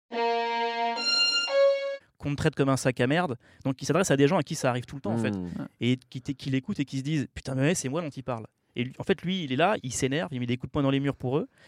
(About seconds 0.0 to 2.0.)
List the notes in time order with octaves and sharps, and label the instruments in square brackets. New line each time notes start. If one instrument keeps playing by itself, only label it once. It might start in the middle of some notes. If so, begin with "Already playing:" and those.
[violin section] A#3
F6
C#5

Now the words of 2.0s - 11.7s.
qu'on te traite comme un sac à merde? Donc il s'adresse à des gens à qui ça arrive tout le temps en fait. Mmh. et qui, qui l'écoutent et qui se disent putain mais ouais, c'est moi dont il parle et lui- en fait lui il est là il s'énerve il met des coups de poing dans les murs pour eux.